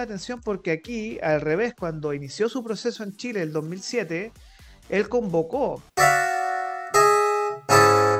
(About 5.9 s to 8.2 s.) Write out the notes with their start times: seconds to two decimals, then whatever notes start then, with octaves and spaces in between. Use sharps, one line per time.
5.97 F#4 D5 E5 F5
6.94 G#4 D#5 E5 G#5
7.69 G#2 C#4 E4 G#4 A5 D6